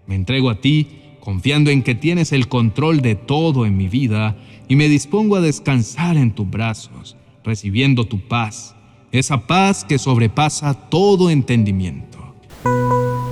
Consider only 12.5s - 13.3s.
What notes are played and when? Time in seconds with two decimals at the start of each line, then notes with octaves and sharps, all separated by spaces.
12.65 B2 B4
12.91 B4